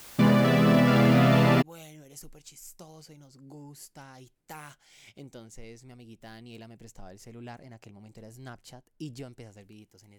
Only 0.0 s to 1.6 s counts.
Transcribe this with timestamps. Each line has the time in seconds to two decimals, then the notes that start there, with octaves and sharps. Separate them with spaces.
0.19 C3 E3 G#3 B3 D5
0.44 E5
0.69 E5
0.87 F5
0.94 C3 E3 G#3 B3 E5
1.13 D#5
1.32 A5